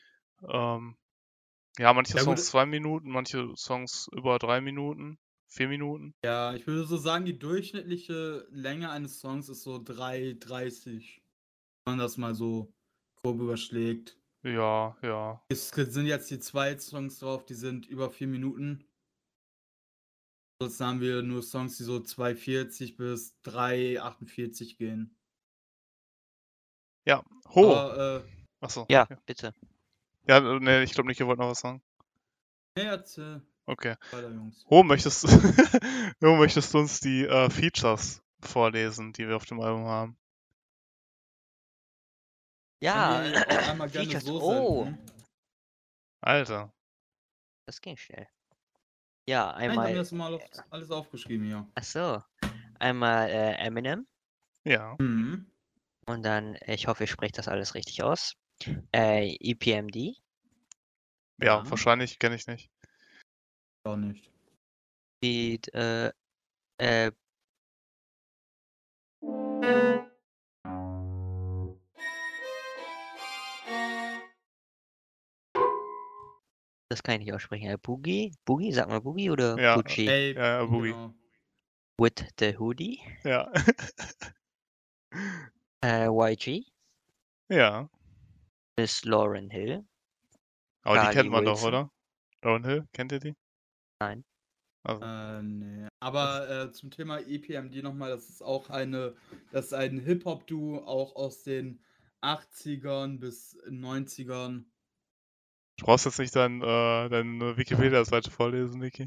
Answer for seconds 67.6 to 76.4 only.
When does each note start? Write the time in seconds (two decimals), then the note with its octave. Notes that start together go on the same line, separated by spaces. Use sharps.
69.23 A3 C4 D4
69.62 C#3 G#3 A#3 B3
70.65 F#2
71.98 E4 A#6
72.41 C5 D#5
72.78 E4 G5
73.16 G5 C6 D6 D#6 F6
73.64 A#3 F#4 F5 C#6 A#6
75.55 F4 G4 G#4 B4 B5 C6